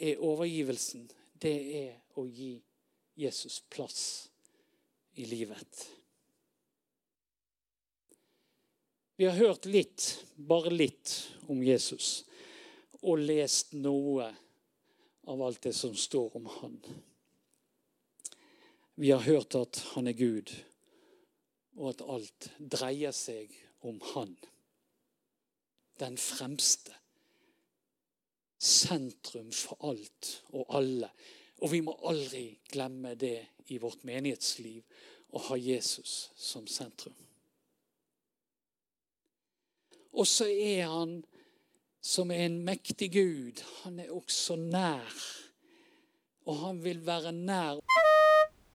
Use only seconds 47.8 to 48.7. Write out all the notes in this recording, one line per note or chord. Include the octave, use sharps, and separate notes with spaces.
C6
E5
D#5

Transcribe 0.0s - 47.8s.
er overgivelsen. Det er å gi Jesus plass i livet. Vi har hørt litt, bare litt, om Jesus og lest noe av alt det som står om han. Vi har hørt at han er Gud, og at alt dreier seg om han. Den fremste. Sentrum for alt og alle. Og vi må aldri glemme det i vårt menighetsliv å ha Jesus som sentrum. Og så er han som er en mektig Gud. Han er også nær. Og han vil være nær,